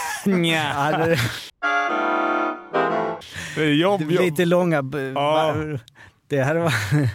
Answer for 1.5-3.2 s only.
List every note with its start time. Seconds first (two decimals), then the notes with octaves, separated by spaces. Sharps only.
1.62 D4 G#4 C#5 F5
1.88 G3 A3 B3 C#4 D#4 F4
2.73 C3 E3 G#3 A#3 C4 G4
2.89 G2 E3 F3 A3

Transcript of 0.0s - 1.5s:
Nja.